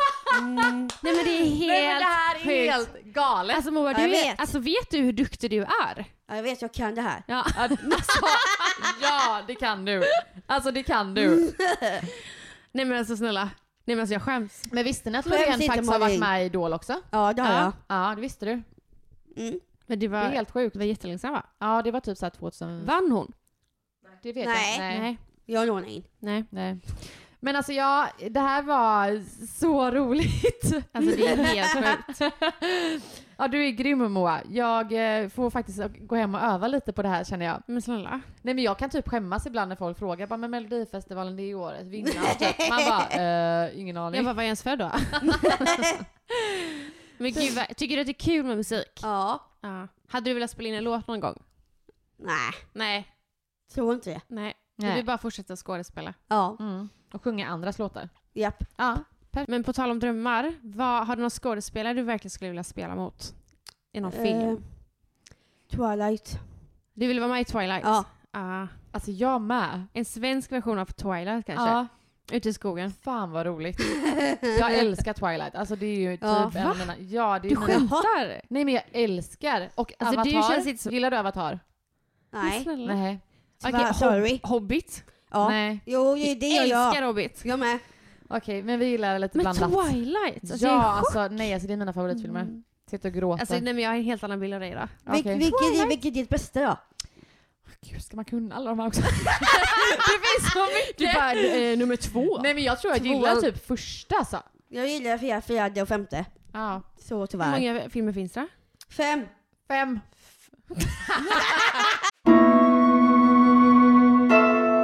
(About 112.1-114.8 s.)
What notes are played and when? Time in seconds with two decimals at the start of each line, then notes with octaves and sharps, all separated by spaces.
112.26 A#3 B3 D#4 E4 C#6
114.29 F4 A4 E5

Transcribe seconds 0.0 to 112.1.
Nej men det är helt Nej, men det här är sjukt. helt galet. Alltså Moa, Ja, du är, vet. alltså vet du hur duktig du är? Ja, jag vet, jag kan det här. Ja. Alltså, ja, det kan du. Alltså det kan du. Nej men alltså snälla. Nej men alltså jag skäms. Men visste ni att Skäms Loreen inte, faktiskt har varit med i Idol också? Ja, det har ja. Ja, det visste du. jag. Mm. Men det Det var, är helt sjukt. det var jättelänge sedan va? Ja, det var typ såhär 2000... Vann hon? Det vet Nej. jag Nej. Nej. Jag lånar in. Nej. Nej. Men alltså ja, det här var så roligt. Alltså det är helt sjukt. Ja, du är grym Moa. Jag eh, får faktiskt gå hem och öva lite på det här känner jag. Men snälla. Nej men jag kan typ skämmas ibland när folk frågar bara men Melodifestivalen det är ju årets vinnare. Typ. Man bara eh, ingen aning. Jag bara, var är jag ens född då? men gud, vad, tycker du att det är kul med musik? Ja. Ja. Hade du velat spela in en låt någon gång? Nej, Nej. tror inte det. Nej. Du vill bara fortsätta skådespela. Ja. Mm. Och sjunga andras låtar. Japp. Ja. Men på tal om drömmar, vad, har du någon skådespelare du verkligen skulle vilja spela mot? I någon film? Eh, Twilight. Du vill vara med i Twilight? Ja. Ah. Alltså jag med. En svensk version av Twilight kanske? Ja. Ute i skogen? Fan vad roligt. Jag älskar Twilight. Alltså det är ju typ Ja, en av mina... Ja, det är Du mina... skämtar? Nej men jag älskar. Och Alltså, du Avatar. känns inte så- Gillar du Avatar? Nej. Nej. Okej. Hob- Hobbit? Ja. Nej. Jo, det gör Älskar jag. Hobbit. Jag med. Okej, men vi gillar det lite Men blandat. Twilight? Alltså, ja, alltså nej alltså det är mina favoritfilmer. Mm. Sitta och gråta. Alltså, nej, men jag har en helt annan bild av dig då. Vil- Okej. vilket, är, vilket är ditt bästa då? Gud, ska man kunna alla de här också? det finns så mycket! Du bara, eh, nummer två. Nej men jag tror jag Tvåan. gillar typ första alltså. Jag gillar fjärde, fjärde och femte. Ja. Så Hur tyvärr. många filmer finns det? Fem. Fem.